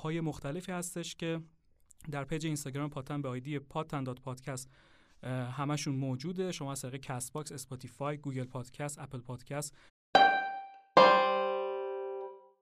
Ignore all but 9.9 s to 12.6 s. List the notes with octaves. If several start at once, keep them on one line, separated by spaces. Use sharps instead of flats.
G5
G3 C5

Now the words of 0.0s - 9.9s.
های مختلفی هستش که در پیج اینستاگرام پادتن به ID پادتن dot پادکست همشون موجوده. شما از طریق Castbox Spotify Google Podcast Apple Podcast